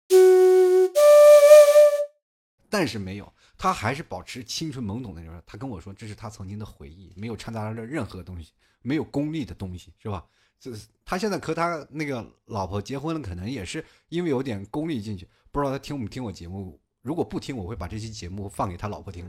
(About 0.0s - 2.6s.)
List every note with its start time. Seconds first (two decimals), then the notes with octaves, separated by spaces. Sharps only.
0.11 F#4
0.95 D5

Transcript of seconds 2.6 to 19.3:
但是没有，他还是保持青春懵懂的时候。他跟我说，这是他曾经的回忆，没有掺杂着任何东西，没有功利的东西，是吧？这他现在和他那个老婆结婚了，可能也是因为有点功利进去。不知道他听不听我节目？如果不听，我会把这期节目放给他老婆听。